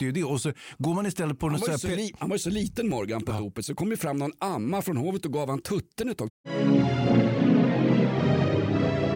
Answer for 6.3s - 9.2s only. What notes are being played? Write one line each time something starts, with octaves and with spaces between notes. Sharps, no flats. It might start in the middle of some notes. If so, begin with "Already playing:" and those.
C#3 E3 G#3 C#4 B5
E2 B2 F#3 F5
A#2 F3 A3 C#4
C#3 E3 G#3 B3
C3 F3 A#3 D#4
C3 E3 G3 A#3 E5
F#2 C#3 E3 G3 D#5
G#2 D#3 G3
E2 C#3 E3 G3 E5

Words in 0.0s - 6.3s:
Det är ju det. Och så går man istället på Han var, ju så li, han var ju så liten Morgan på dopet så kom ju fram någon amma från hovet och gav han tutten ett tag.